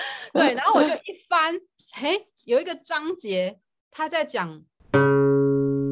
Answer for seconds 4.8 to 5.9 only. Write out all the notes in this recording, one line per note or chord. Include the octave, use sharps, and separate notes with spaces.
C#3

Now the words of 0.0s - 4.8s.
对，然后我就一翻，嘿。有一个章节，他在讲